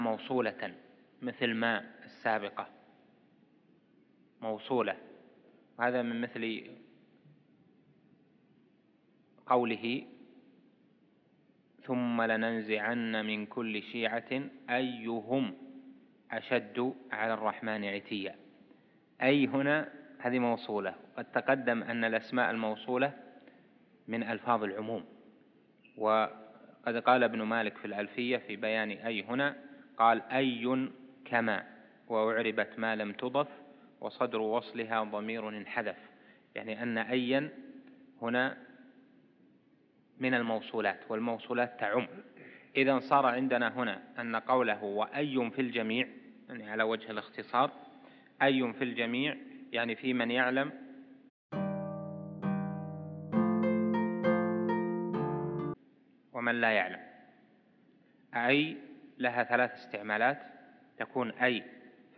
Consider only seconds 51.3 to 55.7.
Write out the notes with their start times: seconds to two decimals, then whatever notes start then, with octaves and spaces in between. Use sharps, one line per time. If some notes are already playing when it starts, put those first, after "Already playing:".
51.52 G2 D#3 D5
52.42 G2 D#3
53.32 A2 F3 C5
53.63 C5
53.94 A#4
54.23 A2 F3 C5
54.69 A#4
55.13 D#2 D3 F3 A4
55.59 D4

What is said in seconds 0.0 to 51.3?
موصولة مثل ما السابقة. موصولة. هذا من مثل قوله ثم لننزعن من كل شيعة أيهم أشد على الرحمن عتيا. أي هنا؟ هذه موصولة. قد تقدم أن الأسماء الموصولة من ألفاظ العموم. وقد قال ابن مالك في الألفية في بيان أي هنا قال أي كما وأعربت ما لم تضف وصدر وصلها ضمير انحذف. يعني أن أيا هنا من الموصولات والموصولات تعم. إذا صار عندنا هنا أن قوله وأي في الجميع يعني على وجه الاختصار أي في الجميع يعني في من يعلم